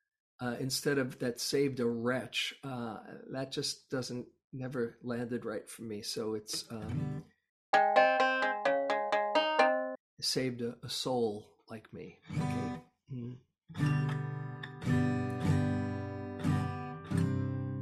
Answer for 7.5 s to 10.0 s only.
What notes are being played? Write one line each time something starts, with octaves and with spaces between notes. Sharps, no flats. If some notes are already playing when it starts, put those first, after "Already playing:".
G#3 G5
C4 D#5 G5
C4
G#3
C#3 C#5 F5
G#3
G#3
D#4
C4 C5 D#5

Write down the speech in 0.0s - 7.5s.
uh, instead of that saved a wretch, uh, that just doesn't never landed right for me. So it's um,